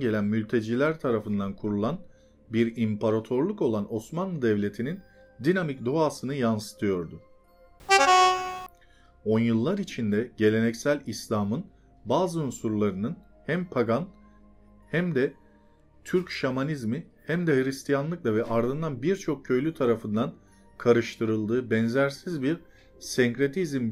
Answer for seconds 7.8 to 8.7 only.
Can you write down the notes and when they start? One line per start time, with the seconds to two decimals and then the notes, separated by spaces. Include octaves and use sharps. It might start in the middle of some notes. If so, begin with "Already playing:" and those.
7.90 G4
7.99 C#4
8.07 F#4